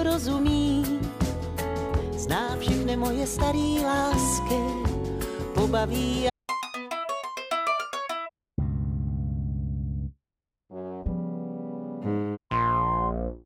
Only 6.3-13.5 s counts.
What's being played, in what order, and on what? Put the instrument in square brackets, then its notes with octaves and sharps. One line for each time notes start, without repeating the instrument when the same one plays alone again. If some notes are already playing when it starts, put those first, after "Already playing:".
[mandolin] C6
D#6
B3
E4
C#5
C6
C5
E4
D5
F6
C#5
E4
[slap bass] C#2 G2 B2
[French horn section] F#2
[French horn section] C#3 G3 B3 [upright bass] F3
[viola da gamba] G#2
[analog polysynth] A#1 [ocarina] C6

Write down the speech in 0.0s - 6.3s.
rozumí, zná všechny moje staré lásky, pobaví